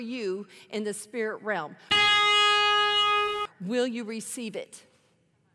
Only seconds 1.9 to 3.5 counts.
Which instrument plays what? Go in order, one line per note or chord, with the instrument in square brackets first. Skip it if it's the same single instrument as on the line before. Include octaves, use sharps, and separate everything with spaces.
[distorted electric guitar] G#4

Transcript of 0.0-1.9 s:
you in the spirit realm.